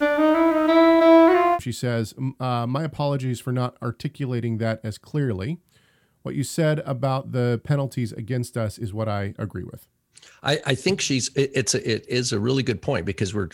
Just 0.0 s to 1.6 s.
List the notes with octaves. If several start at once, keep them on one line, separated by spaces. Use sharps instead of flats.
D4
D#4
E4
D#4
E4
E4
F#4
F4